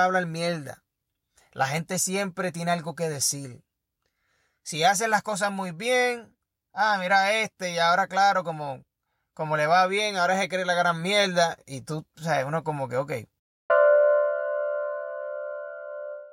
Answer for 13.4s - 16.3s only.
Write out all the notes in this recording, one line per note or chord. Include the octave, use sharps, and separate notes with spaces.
C5 D5 E5 C6 F6 F#6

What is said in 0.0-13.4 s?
hablar mierda. La gente siempre tiene algo que decir. Si hacen las cosas muy bien, ah, mira este, y ahora claro, como, como le va bien, ahora que cree la gran mierda, y tú, o sea, uno como que, ok,